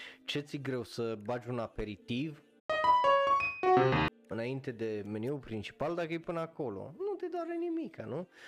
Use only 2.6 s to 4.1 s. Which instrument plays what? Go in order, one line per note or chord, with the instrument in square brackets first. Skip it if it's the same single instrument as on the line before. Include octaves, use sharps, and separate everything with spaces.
[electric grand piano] D#5
B5
C#5
C#6
D#7
F#4
C3
D#2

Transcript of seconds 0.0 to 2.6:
ce ți greu să bagi un aperitiv